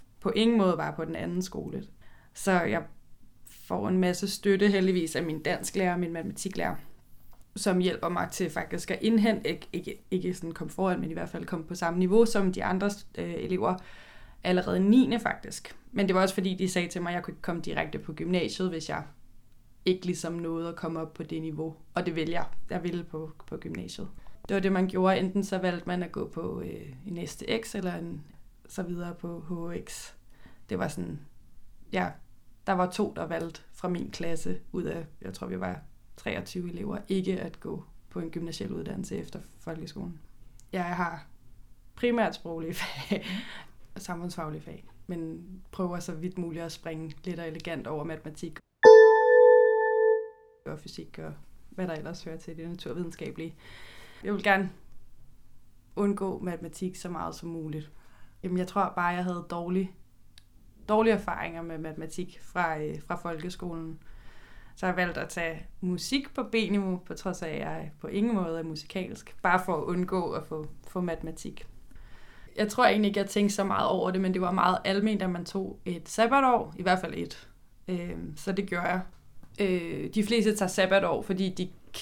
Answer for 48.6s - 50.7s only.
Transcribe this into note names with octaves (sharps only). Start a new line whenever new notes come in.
A4 B4 A5 A6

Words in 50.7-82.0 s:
og fysik og hvad der ellers hører til det naturvidenskabelige. Jeg vil gerne undgå matematik så meget som muligt. Jamen, jeg tror bare, jeg havde dårlige, dårlige erfaringer med matematik fra, øh, fra folkeskolen. Så jeg valgt at tage musik på B-niveau, på trods af, at jeg på ingen måde er musikalsk. Bare for at undgå at få, få matematik. Jeg tror egentlig ikke, jeg tænkte så meget over det, men det var meget almindeligt, at man tog et sabbatår. I hvert fald et. Øh, så det gjorde jeg. Øh, de fleste tager sabbatår, fordi de,